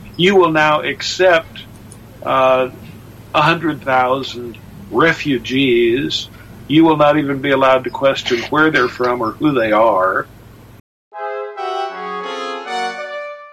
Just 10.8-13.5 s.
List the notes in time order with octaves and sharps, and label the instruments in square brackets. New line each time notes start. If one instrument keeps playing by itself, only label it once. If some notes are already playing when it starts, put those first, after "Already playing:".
[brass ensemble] G#4 C5 E5
F#4 G4 B4 E5 F#5 G5
F#3 C#4 G#4
C4 C#4 F4 G#4 A4
F#3 A#3 D5 F#5
D5